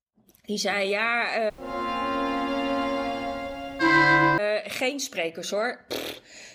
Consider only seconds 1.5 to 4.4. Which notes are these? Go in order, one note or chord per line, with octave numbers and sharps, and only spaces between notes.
A#3 C4 C#4 F4 F5
D3 E4 C5